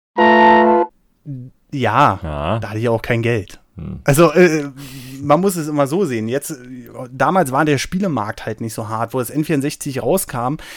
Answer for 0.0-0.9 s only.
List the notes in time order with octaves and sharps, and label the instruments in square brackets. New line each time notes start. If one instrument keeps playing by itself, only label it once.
[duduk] A3 [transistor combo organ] F4 B4 [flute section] A5 [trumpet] A#5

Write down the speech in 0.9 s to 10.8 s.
Ja, ja, da hatte ich auch kein Geld. Hm. Also äh, man muss es immer so sehen. Jetzt damals war der Spielemarkt halt nicht so hart, wo das N64 rauskam,